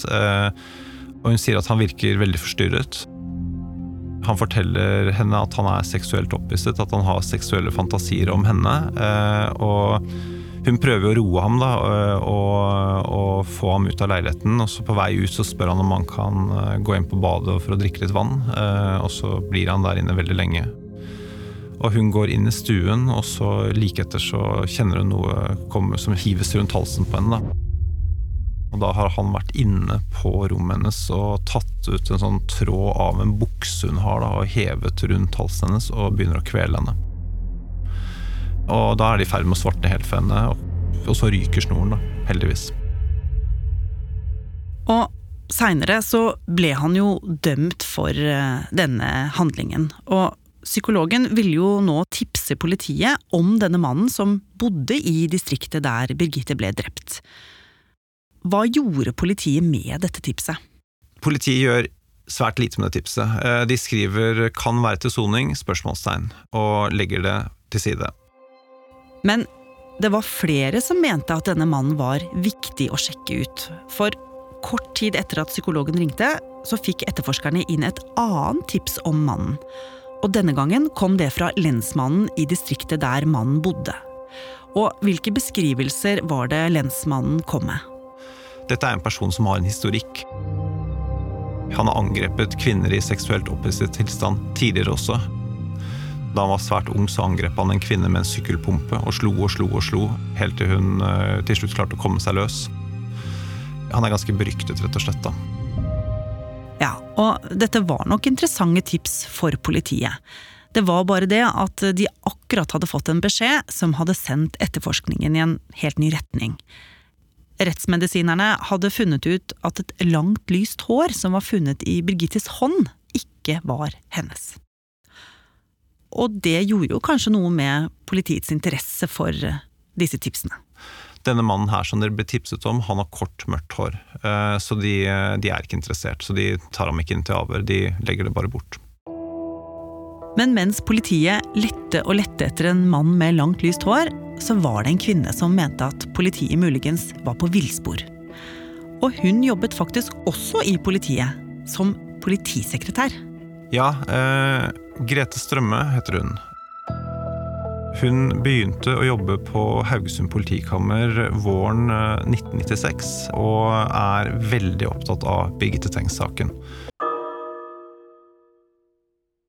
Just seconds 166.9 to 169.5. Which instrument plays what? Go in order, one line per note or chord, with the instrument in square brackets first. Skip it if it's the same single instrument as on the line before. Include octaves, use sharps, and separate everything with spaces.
[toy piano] F4 A#4 D#5 D6 D#6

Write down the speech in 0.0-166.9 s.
Eh, og hun sier at han virker veldig forstyrret. Han forteller henne at han er seksuelt opphisset, at han har seksuelle fantasier om henne. Eh, og hun prøver å roe ham da, eh, og, og, få ham ut av leiligheten. og så På vei ut så spør han om han kan eh, gå inn på badet for å drikke litt vann. Og så blir han der inne veldig lenge. Og hun går inn i stuen, og så like etter så kjenner hun noe komme som hives rundt halsen på henne. da. Og da har han vært inne på rommet hennes og tatt ut en sånn tråd av en bukse hun har, da, og hevet rundt halsen hennes og begynner å kvele henne. Og da er de i ferd med å svartne helt for henne, og så ryker snoren, da, heldigvis. Og seinere så ble han jo dømt for eh, denne handlingen. Og psykologen ville jo nå tipse politiet om denne mannen som bodde i distriktet der Birgitte ble drept. Hva gjorde politiet med dette tipset? Politiet gjør svært lite med det tipset. Eh, de skriver 'kan være til soning?' spørsmålstegn, og legger det til side. Men det var flere som mente at denne mannen var viktig å sjekke ut. For kort tid etter at psykologen ringte, så fikk etterforskerne inn et annet tips om mannen. Og denne gangen kom det fra lensmannen i distriktet der mannen bodde. Og hvilke beskrivelser var det lensmannen kom med? Dette er en person som har en historikk. Han har angrepet kvinner i seksuelt opphisset tilstand tidligere også. Da han var svært ung, så angrep han en kvinne med en sykkelpumpe og slo og slo og slo, helt til hun uh, til slutt klarte å komme seg løs. Han er ganske beryktet, rett og slett. da. Ja, og dette var nok interessante tips for politiet. Det var bare det at de akkurat hadde fått en beskjed som hadde sendt etterforskningen i en helt ny retning. Rettsmedisinerne hadde funnet ut at et langt, lyst hår som var funnet i Birgittes hånd, ikke var hennes. Og det gjorde jo kanskje noe med politiets interesse for eh, disse tipsene. Denne mannen her som dere ble tipset om, han har kort, mørkt hår. Eh, så de, de er ikke interessert. Så de tar ham ikke inn til avhør, de legger det bare bort. Men mens politiet lette og lette etter en mann med langt, lyst hår, så var det en kvinne som mente at politiet muligens var på villspor. Og hun jobbet faktisk også i politiet, som politisekretær. Ja, eh, Grete Strømme heter hun. Hun begynte å jobbe på Haugesund politikammer våren 1996, eh, og er veldig opptatt av Birgitte Tengs-saken.